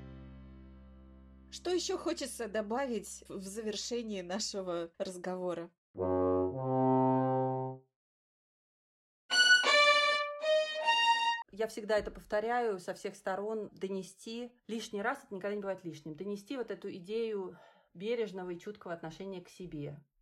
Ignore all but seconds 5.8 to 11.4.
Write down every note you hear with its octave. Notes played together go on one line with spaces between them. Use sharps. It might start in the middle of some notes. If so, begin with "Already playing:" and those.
F#2
C3
F#6
D5
D#5
A#5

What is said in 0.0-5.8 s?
Что еще хочется добавить в завершении нашего разговора?